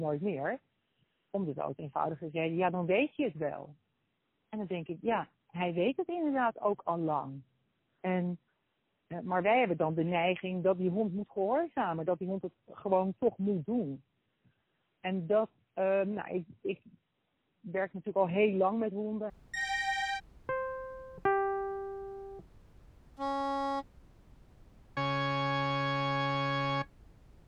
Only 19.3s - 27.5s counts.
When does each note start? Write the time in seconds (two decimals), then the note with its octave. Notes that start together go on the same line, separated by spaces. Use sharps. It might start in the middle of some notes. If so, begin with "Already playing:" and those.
19.54 G5 A#6
20.49 C5
21.25 G4
23.19 C#4
24.97 C#3 C#5 G#5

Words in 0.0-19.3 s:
nooit meer. Om de dood eenvoudige reden, ja, dan weet je het wel. En dan denk ik, ja, hij weet het inderdaad ook al lang. En, eh, maar wij hebben dan de neiging dat die hond moet gehoorzamen, dat die hond het gewoon toch moet doen. En dat, uh, nou, ik, ik werk natuurlijk al heel lang met honden